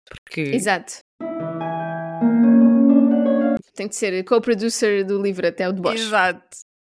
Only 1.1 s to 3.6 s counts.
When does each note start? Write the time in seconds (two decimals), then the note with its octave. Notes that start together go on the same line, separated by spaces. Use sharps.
1.20 E4
1.40 E3
1.61 G#5
1.79 G5
2.21 A#3
2.43 C#4
2.61 C#4
2.89 D4
3.11 F#5
3.26 C#5
3.41 F5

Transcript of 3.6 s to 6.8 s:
Tem de ser co-producer do livro até o deboche. Exato.